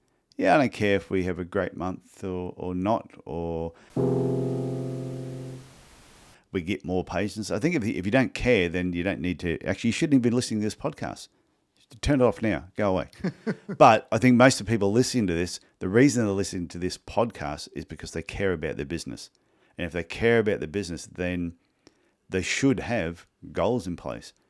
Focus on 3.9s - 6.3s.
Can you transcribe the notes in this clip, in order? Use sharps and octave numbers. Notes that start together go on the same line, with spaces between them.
C3 F3 B3 G4 G#4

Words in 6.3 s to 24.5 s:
we get more patients. I think if if you don't care, then you don't need to. Actually, you shouldn't even be listening to this podcast. Turn it off now. Go away. but I think most of the people listening to this, the reason they're listening to this podcast is because they care about their business. And if they care about the business, then they should have goals in place.